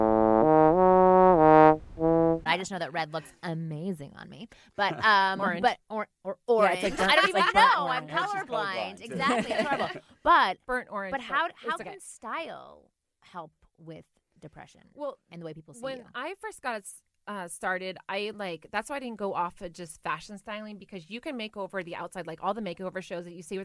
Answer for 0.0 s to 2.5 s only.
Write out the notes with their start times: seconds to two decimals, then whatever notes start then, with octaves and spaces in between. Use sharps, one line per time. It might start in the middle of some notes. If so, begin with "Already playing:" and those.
Already playing: A2
0.43 D#3
0.75 F#3
1.37 D#3
2.00 E3